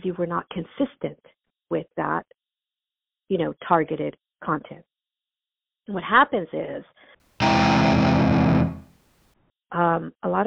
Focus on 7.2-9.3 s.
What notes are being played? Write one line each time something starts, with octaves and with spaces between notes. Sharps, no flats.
E2 C3 G#3 E4 G5 A#5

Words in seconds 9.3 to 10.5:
um, a lot